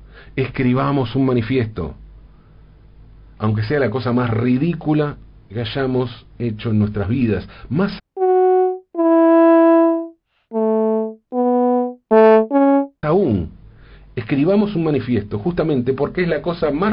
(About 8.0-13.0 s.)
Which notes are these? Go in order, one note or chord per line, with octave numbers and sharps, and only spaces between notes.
F#4
E4
A3
B3
A3
C#4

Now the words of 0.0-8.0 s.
Escribamos un manifiesto, aunque sea la cosa más ridícula que hayamos hecho en nuestras vidas. Más